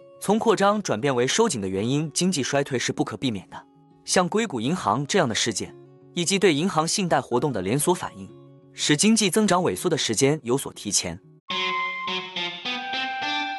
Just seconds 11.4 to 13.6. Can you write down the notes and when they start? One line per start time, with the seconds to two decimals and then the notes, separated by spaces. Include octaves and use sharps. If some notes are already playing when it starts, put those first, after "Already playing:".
11.51 F#3 C6
12.08 F#3
12.37 F3
12.66 B3 G5
12.94 C4
13.23 D4